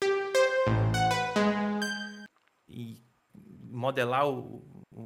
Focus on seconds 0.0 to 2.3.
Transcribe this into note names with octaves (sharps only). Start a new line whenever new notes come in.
G4
C5
A1
F#5
B4
G#3
G6